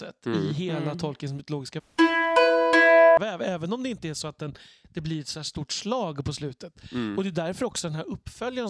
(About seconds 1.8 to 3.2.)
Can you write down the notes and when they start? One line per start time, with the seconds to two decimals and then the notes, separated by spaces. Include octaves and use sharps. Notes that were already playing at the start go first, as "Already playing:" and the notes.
1.99 E4
2.36 B4
2.73 E4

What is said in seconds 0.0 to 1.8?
sätt Mm. i hela Mm. Tolkiens mytologiska